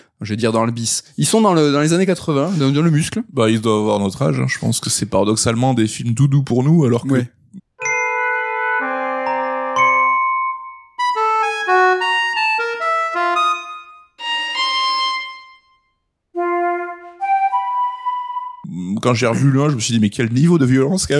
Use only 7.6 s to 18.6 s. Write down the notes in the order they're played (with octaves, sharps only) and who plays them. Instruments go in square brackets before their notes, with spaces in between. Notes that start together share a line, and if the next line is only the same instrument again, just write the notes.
[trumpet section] A4 B4 [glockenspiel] C7 D#7
[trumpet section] C4 D5 G#5
[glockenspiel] A#5
C6 C#7
[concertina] B5
A4
G#5
F#4
A#5
A5
A#4
E5
F4
D#6
[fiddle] A#5
C6
[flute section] F4
G5
B5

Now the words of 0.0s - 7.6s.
je vais dire dans le bis. Ils sont dans le dans les années 80 dans, le muscle. Bah ils doivent avoir notre âge hein. je pense que c'est paradoxalement des films doudou pour nous alors que